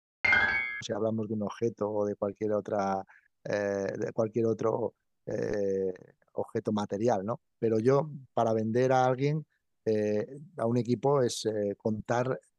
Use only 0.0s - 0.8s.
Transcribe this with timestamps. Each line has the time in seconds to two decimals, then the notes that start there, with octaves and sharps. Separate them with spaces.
0.25 C7
0.32 G6
0.40 G#6
0.48 C#7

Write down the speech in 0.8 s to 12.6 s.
Si hablamos de un objeto o de cualquier otra eh, de cualquier otro eh, objeto material, ¿no? Pero yo, para vender a alguien, eh, a un equipo, es contar